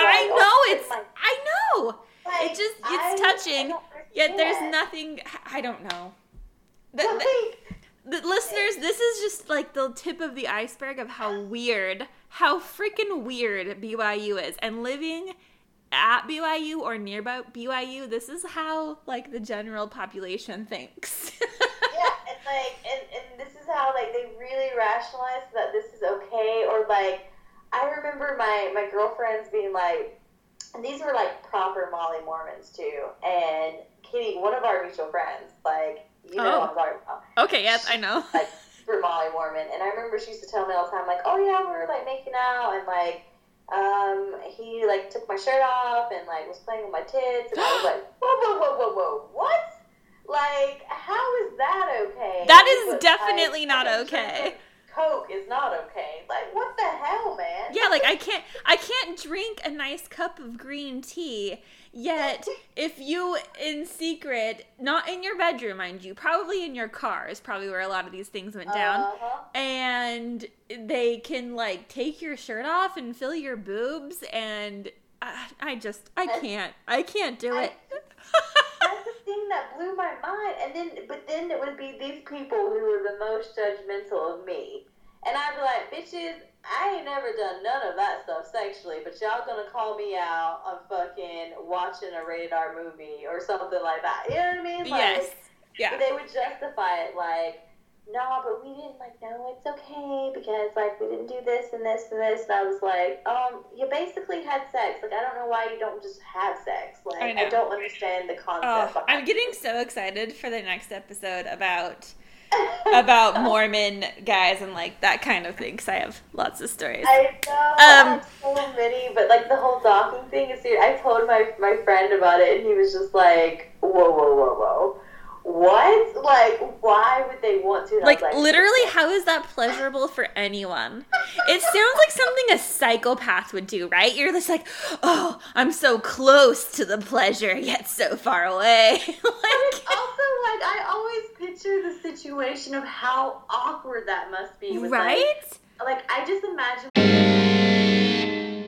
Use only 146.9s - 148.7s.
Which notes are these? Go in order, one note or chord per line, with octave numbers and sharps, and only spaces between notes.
G#2 G3 A#3 C4 A4 F5